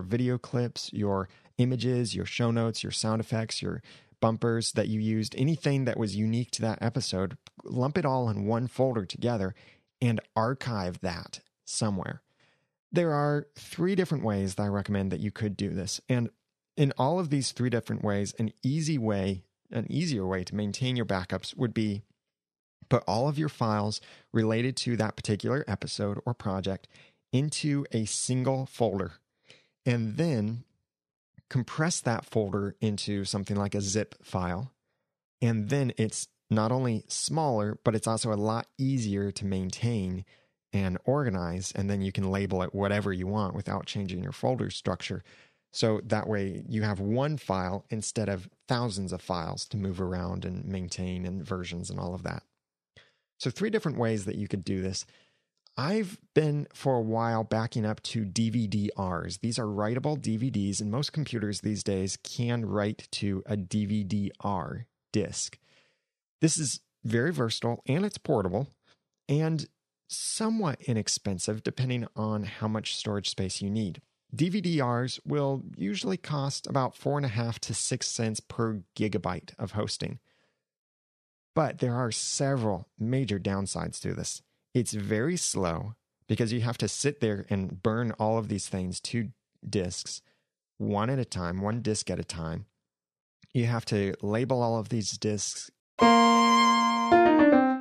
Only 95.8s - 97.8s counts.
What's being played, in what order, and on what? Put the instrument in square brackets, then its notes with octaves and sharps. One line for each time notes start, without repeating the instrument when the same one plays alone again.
[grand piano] A#3 [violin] C6
[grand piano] F4
D#4
D4
C4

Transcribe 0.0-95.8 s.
video clips, your images, your show notes, your sound effects, your bumpers that you used, anything that was unique to that episode, lump it all in one folder together and archive that somewhere. There are three different ways that I recommend that you could do this. And in all of these three different ways, an easy way, an easier way to maintain your backups would be put all of your files related to that particular episode or project into a single folder and then compress that folder into something like a zip file. And then it's not only smaller, but it's also a lot easier to maintain and organize. And then you can label it whatever you want without changing your folder structure. So that way you have one file instead of thousands of files to move around and maintain and versions and all of that. So, three different ways that you could do this. I've been for a while backing up to DVD-Rs. These are writable DVDs, and most computers these days can write to a DVD-R disk. This is very versatile and it's portable and somewhat inexpensive depending on how much storage space you need. DVD-Rs will usually cost about four and a half to six cents per gigabyte of hosting. But there are several major downsides to this. It's very slow because you have to sit there and burn all of these things to disks, one at a time, one disk at a time. You have to label all of these disks,